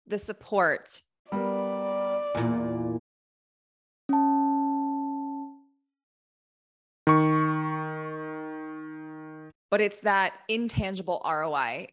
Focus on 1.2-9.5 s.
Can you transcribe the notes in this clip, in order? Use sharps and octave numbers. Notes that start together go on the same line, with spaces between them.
G3 B3 A#4 D5
E2 A#2 G#5
C#4 A5
D#3 C#6